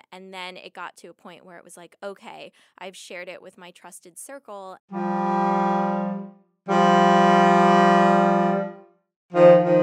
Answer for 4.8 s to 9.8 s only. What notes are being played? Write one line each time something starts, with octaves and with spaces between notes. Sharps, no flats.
F3 G3
F3 G3
D#3 F3
D#3 F3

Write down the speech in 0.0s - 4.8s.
And then it got to a point where it was like, okay, I've shared it with my trusted circle.